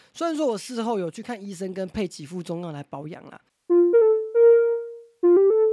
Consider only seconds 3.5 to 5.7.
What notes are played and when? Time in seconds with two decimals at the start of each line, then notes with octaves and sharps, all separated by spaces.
3.69 F4
3.93 A#4
4.01 A4
4.34 A#4
5.23 F4
5.37 G4
5.50 A4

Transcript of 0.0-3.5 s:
虽然说我事后有去看医生，跟配几副中药来保养啦。